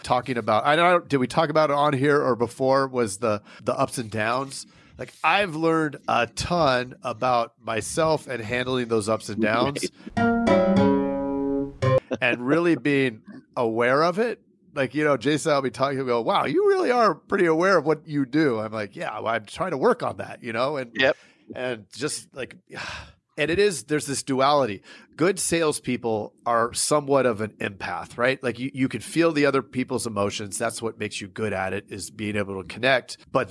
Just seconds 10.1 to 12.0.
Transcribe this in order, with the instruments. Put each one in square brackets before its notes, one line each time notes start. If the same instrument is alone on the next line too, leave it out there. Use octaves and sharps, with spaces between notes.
[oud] A#3
F#3 G3 E4
C#3 C#4
C3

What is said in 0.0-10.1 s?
Talking about I don't did we talk about it on here or before was the the ups and downs. Like I've learned a ton about myself and handling those ups and downs